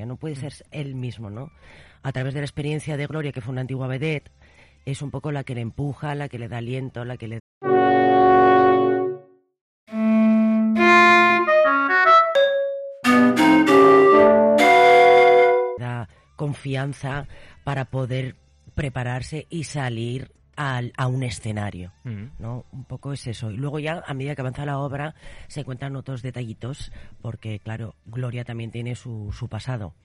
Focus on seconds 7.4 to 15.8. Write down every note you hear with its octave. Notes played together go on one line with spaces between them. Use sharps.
A#2 C#3 F#4
A3
F4
D#5
C#4
F#4
E5
C#5
G2 B2 B3
A2 F3 C4 D#4
G#1 C#3 C#4 G4
A2 A3 D4
F#4 B4 F5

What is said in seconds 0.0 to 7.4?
No puede ser él mismo, ¿no? A través de la experiencia de Gloria, que fue una antigua vedette, es un poco la que le empuja, la que le da aliento, la que le